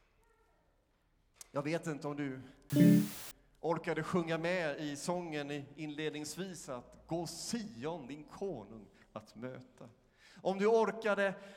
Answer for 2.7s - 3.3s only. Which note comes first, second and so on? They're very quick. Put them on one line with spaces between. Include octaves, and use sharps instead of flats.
C#3 D4 F3 G#3